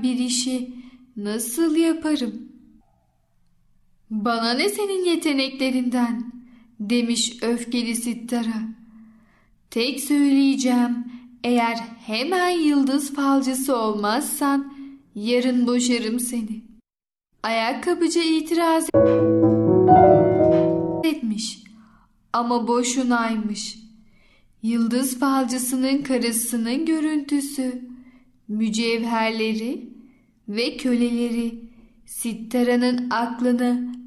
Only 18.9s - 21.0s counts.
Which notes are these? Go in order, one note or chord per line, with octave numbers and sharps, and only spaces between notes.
A2 B4 C#5
A2
A2
F#3
F#5
F#3
F5
D5 E5
F#3
E3 D#5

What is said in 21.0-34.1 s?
etmiş ama boşunaymış. Yıldız falcısının karısının görüntüsü, mücevherleri ve köleleri Sittara'nın aklını